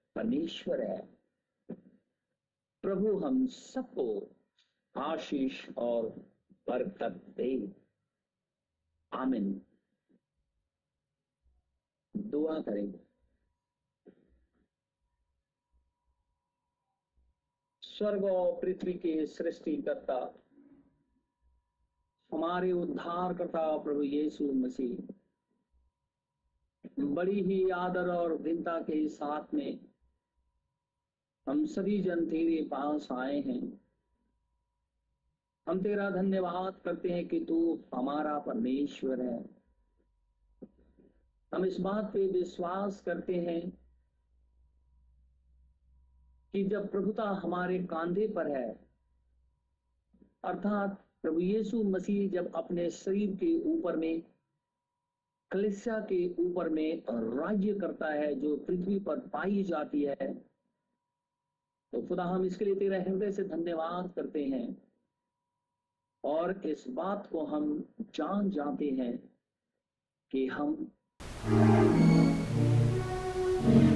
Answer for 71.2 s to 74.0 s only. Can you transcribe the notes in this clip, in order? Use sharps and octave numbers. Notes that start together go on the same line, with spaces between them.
A2 A3 D#4 F4 G4 G#4
E3 G#3 A#3 C#4 C#7
A#2 D3
F#4
F#2 A#2 C#3 A3 A#3 D#4